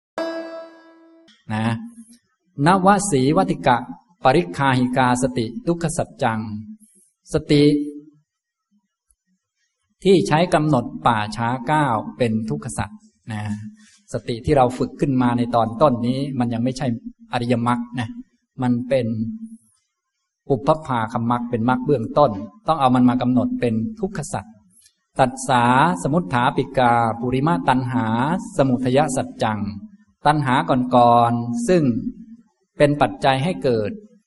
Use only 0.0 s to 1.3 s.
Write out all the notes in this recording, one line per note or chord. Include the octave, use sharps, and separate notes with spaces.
E4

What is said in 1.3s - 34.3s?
นะนวสีวัติกะปริคาหิกาสติทุกขสัจจังสติที่ใช้กำหนดป่าช้าก้าเป็นทุกขสัจนะสติที่เราฝึกขึ้นมาในตอนต้นนี้ มันยังไม่ใช่อริยมรรคนะมันเป็นอุปภาคมักเป็นมักเบื้องต้นต้องเอามันมากำหนดเป็นทุกขสัจตัดสาสมุทฐาปิกา ปุริมาตันหาสมุทยสัจจังตันหาก่อนๆซึ่งเป็นปัจจัยให้เกิด